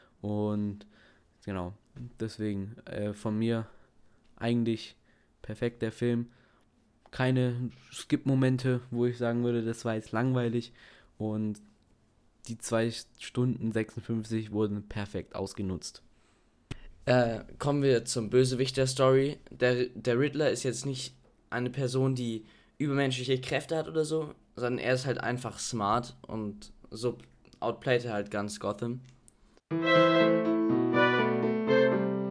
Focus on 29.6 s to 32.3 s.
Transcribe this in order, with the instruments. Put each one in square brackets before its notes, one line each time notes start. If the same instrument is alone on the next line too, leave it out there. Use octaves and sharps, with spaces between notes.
[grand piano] E3
[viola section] C5 E5
[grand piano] E3
A3
E4
B2
[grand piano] B2 [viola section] B4 D5
[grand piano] A3
A3
[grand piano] C3 [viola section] A4 C5
[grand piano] G3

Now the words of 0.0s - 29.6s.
Und genau, deswegen äh, von mir eigentlich perfekt der Film. Keine Skip-Momente, wo ich sagen würde, das war jetzt langweilig. Und die 2 Stunden 56 wurden perfekt ausgenutzt. Äh, kommen wir zum Bösewicht der Story. Der, der Riddler ist jetzt nicht eine Person, die übermenschliche Kräfte hat oder so, sondern er ist halt einfach smart und so outplayt er halt ganz Gotham.